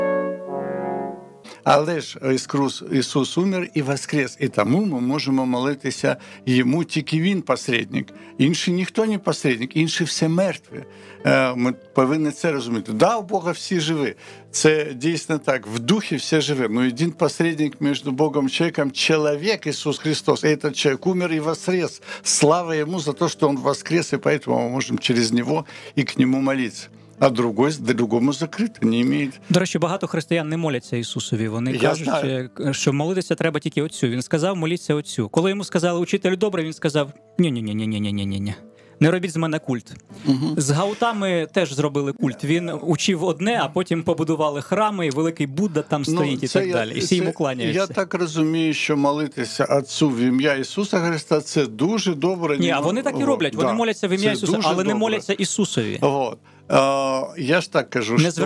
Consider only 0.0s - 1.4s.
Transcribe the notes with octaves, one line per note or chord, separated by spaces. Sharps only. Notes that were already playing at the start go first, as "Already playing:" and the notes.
Already playing: F#3 B3 D4 A4 C#5
C#2 C#3 F#3